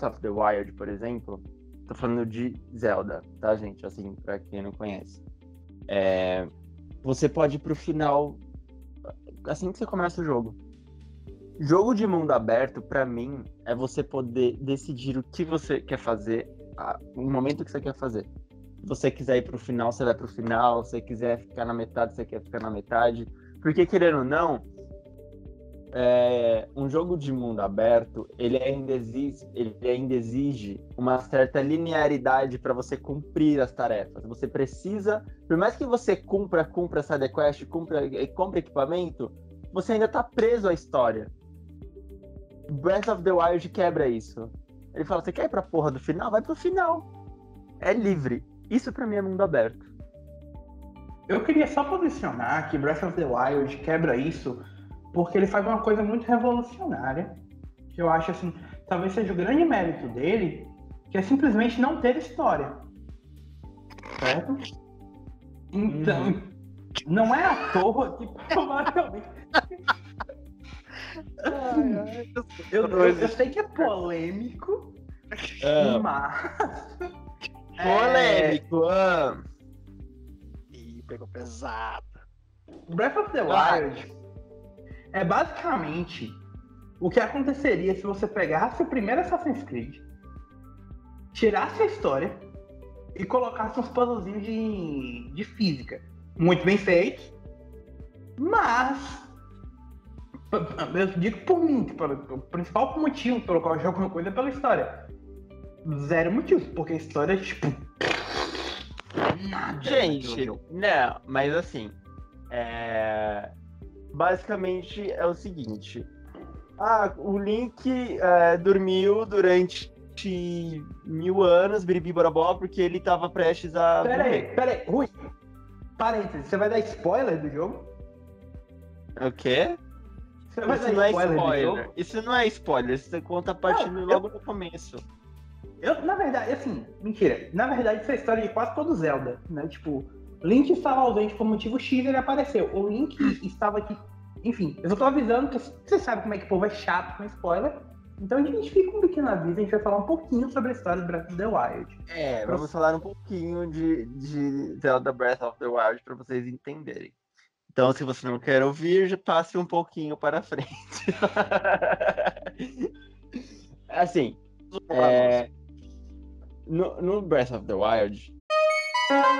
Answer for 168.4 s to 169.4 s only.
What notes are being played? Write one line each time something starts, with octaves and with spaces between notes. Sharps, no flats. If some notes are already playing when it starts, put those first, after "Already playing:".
D#5
C#7
B5
C#4
C5